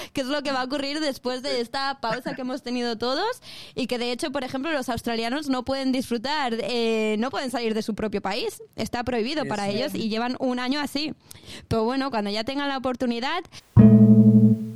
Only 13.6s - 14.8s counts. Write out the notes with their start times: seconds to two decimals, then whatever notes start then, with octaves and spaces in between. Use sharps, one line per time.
13.77 A#2 G#3 A3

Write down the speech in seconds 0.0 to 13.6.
qué es lo que va a ocurrir después de esta pausa que hemos tenido todos y que de hecho, por ejemplo, los australianos no pueden disfrutar, eh, no pueden salir de su propio país, está prohibido para ellos y llevan un año así. Pero bueno, cuando ya tengan la oportunidad,